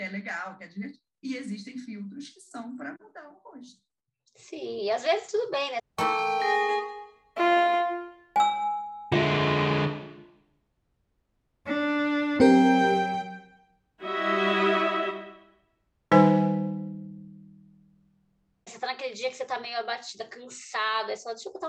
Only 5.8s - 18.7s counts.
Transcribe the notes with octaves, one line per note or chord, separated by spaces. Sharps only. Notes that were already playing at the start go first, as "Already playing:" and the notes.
A3 A#3 E4 G5 C#6
G#4 A#6
F4
G#5 E6
D3 G#3 F4 E5
D4
F#3 C4 G4 A#4 G5
G3 E4 F#4 D#5 E5
D#3 G3 D#4 B4 C5 G#5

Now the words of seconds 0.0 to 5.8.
é legal, que é divertido. E existem filtros que são para mudar o rosto. Sim, e às vezes tudo bem, né?